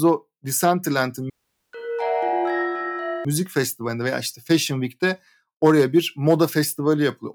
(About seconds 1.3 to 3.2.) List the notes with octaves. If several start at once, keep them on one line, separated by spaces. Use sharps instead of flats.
A#4 F#6
D5 E5 F#5 G#5 A#5
F4
E6 G#6 A#6
F4
E5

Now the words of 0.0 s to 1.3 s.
o Decentraland'ın